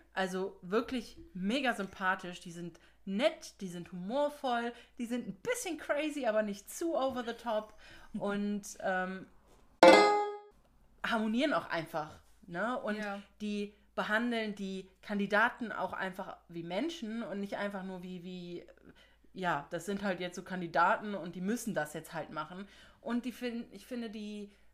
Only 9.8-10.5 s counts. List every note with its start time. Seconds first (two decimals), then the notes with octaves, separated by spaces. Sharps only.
9.83 F3
9.88 D4
9.93 G#4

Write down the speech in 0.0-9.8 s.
Also wirklich mega sympathisch. Die sind nett, die sind humorvoll, die sind ein bisschen crazy, aber nicht zu over the top und ähm,